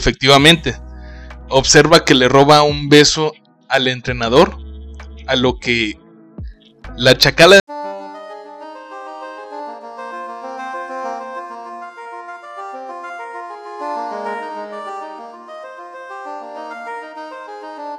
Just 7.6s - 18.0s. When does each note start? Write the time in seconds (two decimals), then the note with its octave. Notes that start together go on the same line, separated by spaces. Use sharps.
7.69 D4
7.83 G3
7.99 D4
8.14 D#5
8.29 G#4
8.44 D4
8.60 D#4
8.75 C5
8.91 G4
9.06 D#4
9.21 C5
9.37 G#4
9.51 D4
9.67 A#3
9.82 A#3
9.98 C5
10.12 F4
10.28 A#3
10.43 C4
10.58 C5
10.73 F4
10.89 C4
11.04 A#3
11.20 C5
11.36 F4
11.50 A#3
11.65 F4
11.81 F5
11.97 A#4
12.12 F4
12.27 F5
12.43 D5
12.57 G4
12.73 C4
12.88 F4
13.03 F5
13.19 A#4
13.34 F4
13.49 G#4
13.65 F4
13.80 D4
13.96 A#3
14.11 G#3
14.25 A#4
14.41 D#4
14.56 G#3
14.72 D5
14.86 G4
15.02 D#4
15.18 A#3
15.33 F4
15.48 D#5
15.63 C5
15.78 F4
15.93 C5
16.10 G4
16.25 D4
16.40 A#3
16.55 D#4
16.70 F5
16.86 A#4
17.02 D#4
17.16 D#4
17.31 C5
17.47 G#4
17.62 D#4
17.77 D4